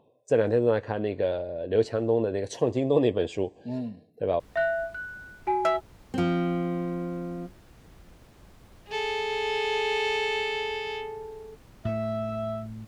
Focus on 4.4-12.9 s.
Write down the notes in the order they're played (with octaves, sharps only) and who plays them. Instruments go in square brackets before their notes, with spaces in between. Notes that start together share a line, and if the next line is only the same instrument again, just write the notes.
[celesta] E5 F#6
F#6
F#4 G#5
[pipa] E5
[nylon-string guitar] F3 C4
[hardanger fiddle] G#4 A4
[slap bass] A2 A3 [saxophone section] E5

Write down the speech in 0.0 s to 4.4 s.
这两天正在看那个刘强东的那个《创京东》那本书，嗯，对吧？